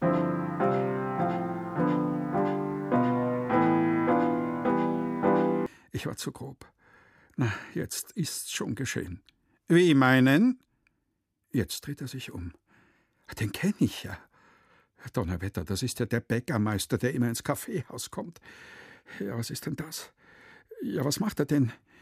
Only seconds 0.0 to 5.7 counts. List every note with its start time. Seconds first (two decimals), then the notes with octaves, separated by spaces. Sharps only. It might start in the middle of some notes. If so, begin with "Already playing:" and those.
0.02 G2 D3 F3 C4 E4
0.60 C3 G3 C4 F4
1.18 A2 F3 C4 F4
1.76 D3 F3 B3
2.33 D3 G3 D4 F4
2.92 B2 B3 F4
3.50 A2 E3 B3
4.07 E3 B3 D4 F4
4.65 E3 G3 B3
5.23 E3 G3 B3 D4 F4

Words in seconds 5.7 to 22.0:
Ich war zu grob. Na, jetzt ist's schon geschehen. Wie meinen? Jetzt dreht er sich um. Den kenne ich ja. Donnerwetter, das ist ja der Bäckermeister, der immer ins Kaffeehaus kommt. Ja, was ist denn das? Ja, was macht er denn?